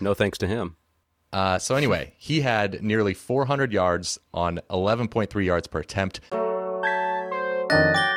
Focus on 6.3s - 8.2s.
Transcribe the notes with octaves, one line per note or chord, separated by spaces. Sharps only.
F#3 A3
A5 G6 G#6 B6
C5
F2 D#3 D4 D#5 F#6 A6 A#6
G5 D6 A#6 G7